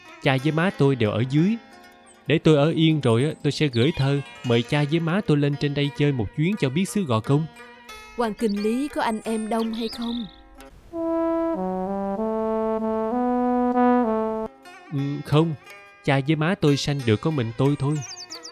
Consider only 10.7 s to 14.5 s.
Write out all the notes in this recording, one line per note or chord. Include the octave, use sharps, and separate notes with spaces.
E4
F#3
G3
A3
A3
B3
B3
A3